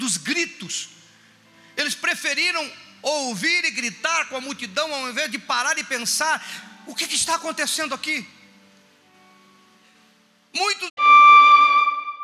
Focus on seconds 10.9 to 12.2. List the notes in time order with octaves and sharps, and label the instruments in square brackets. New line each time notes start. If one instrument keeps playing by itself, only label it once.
[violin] D6